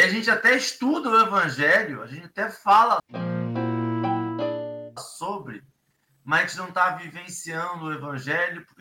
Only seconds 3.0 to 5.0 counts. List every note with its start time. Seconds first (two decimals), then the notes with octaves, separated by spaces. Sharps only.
3.14 A#2 F3 G#3 A#3 C4
3.55 C4 E4 F#4
4.03 F#3 G5 B5
4.39 D4 G#4 D5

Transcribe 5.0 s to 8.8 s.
sobre, mas a gente não está vivenciando o Evangelho porque